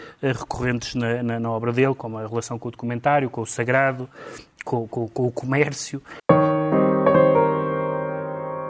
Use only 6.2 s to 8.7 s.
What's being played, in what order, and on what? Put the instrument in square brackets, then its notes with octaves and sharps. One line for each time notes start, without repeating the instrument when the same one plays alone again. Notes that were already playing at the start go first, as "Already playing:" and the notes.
[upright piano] D#3 C#5
G3 C4 D#4
C#5
D#3 C5
A#4